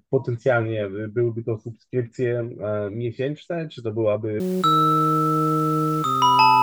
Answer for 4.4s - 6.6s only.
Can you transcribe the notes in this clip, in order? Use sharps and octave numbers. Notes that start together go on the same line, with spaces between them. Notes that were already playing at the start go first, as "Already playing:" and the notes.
Already playing: F#3
D#3 E6
C3 D#6
B5
A5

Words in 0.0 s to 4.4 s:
potencjalnie byłyby to subskrypcje e, miesięczne, czy to byłaby